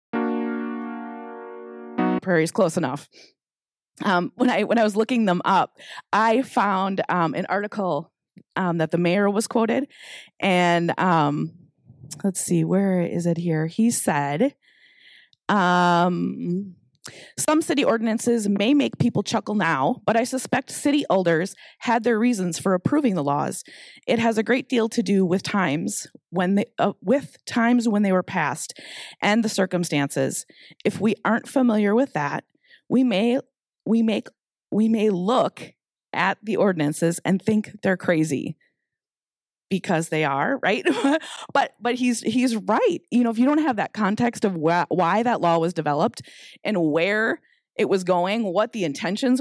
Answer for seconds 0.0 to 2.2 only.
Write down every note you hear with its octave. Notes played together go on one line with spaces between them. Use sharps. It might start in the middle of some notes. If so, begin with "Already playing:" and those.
A#3 D4 F#4 A#4
F#3 B3 D#4 F#4 B4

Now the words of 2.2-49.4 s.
Prairie is close enough. Um, when I when I was looking them up, I found um, an article um, that the mayor was quoted, and um, let's see, where is it here? He said, um, some city ordinances may make people chuckle now, but I suspect city elders had their reasons for approving the laws. It has a great deal to do with times when they, uh, with times when they were passed and the circumstances. If we aren't familiar with that, we may we make we may look at the ordinances and think they're crazy because they are right? But but he's he's right. You know if you don't have that context of wh- why that law was developed and where it was going what the intentions